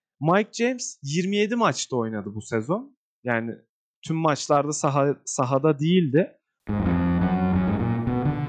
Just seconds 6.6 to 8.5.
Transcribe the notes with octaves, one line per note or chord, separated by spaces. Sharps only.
G#2
F#2
F2
F#2
F#2
G#2
A#2
B2
D3